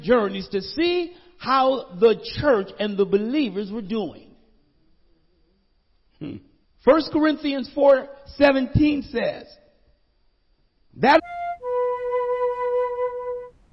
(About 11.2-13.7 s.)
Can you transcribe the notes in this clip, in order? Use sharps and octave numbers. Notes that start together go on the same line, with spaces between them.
F5
B4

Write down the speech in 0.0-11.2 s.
journeys to see how the church and the believers were doing. Hmm. 1 Corinthians 4:17 says, "That